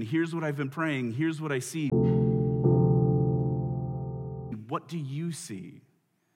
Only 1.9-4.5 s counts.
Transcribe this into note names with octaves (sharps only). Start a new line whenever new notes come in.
D2 C3 F3 A3
D2 C3 F3 A3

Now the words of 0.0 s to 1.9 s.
Here's what I've been praying. Here's what I see.